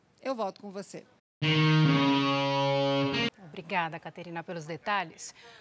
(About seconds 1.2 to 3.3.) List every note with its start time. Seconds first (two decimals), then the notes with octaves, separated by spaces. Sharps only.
1.43 D#3
1.85 C#3
3.13 A#3